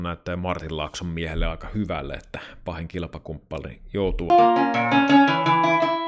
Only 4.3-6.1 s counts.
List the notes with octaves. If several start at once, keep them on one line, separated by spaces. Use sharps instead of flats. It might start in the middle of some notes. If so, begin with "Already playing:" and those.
Already playing: F4
A#3
C#4
A#2
C#4
C#4
E3
E3
E4
E4